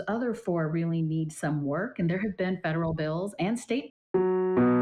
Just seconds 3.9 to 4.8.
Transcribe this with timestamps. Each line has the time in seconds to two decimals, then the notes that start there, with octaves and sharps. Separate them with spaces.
4.14 F#3
4.57 B2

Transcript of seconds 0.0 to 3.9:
other four really need some work. And there have been federal bills and state